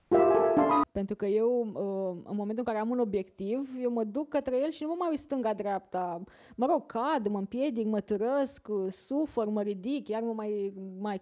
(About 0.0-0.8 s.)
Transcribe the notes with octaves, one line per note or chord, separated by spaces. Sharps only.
F4 G4 A#4 E5
A4 G#5
D4 F5 A5 C6
B5 D#6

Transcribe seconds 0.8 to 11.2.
Pentru că eu, uh, în momentul în care am un obiectiv, eu mă duc către el și nu mă mai uit stânga-dreapta. Mă rog, cad, mă împiedic, mă târăsc, uh, sufăr, mă ridic, iar mă mai, mai